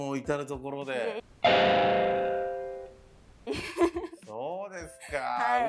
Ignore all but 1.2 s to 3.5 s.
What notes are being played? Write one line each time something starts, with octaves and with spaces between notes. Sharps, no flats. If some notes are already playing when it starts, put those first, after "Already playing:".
G4 B4 C5 D#5 F5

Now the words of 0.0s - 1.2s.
もう至る所で。